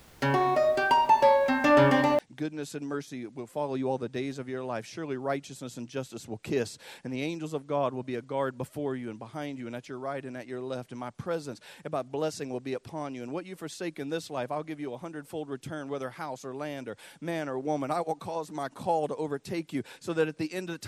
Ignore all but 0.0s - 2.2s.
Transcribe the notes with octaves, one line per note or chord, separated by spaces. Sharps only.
C#3
F#4
D#5
G4
A#5
A5
C#5
C4
D4
C#3
C4
D4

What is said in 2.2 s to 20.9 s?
goodness and mercy will follow you all the days of your life. Surely righteousness and justice will kiss, and the angels of God will be a guard before you and behind you, and at your right and at your left, and my presence and my blessing will be upon you. And what you've forsaken in this life, I'll give you a hundredfold return, whether house or land or man or woman. I will cause my call to overtake you so that at the end of the